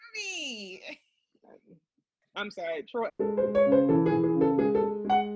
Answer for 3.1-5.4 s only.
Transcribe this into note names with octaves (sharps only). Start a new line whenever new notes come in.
G#3 A4
C5
G#3
C#5
C#3
C5
E3 A4
G#4
E3
G#4
C#3
A4
G#3 G#4
A4
G#3
G#3 F#5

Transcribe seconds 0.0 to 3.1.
me. I'm sorry, Troy.